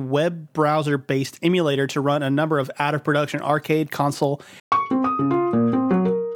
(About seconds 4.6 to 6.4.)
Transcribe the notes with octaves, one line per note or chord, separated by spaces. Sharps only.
C#6
C4
D#6
C#3
F4
A#2
C4
F#3
A#4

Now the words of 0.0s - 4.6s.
web browser based emulator to run a number of out of production arcade, console,